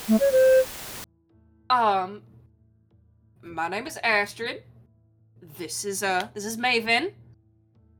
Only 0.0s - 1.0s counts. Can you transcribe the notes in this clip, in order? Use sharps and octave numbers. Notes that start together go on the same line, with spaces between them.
A3
C#5
C5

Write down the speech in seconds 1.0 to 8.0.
Um, my name is Astrid. This is uh, this is Maven.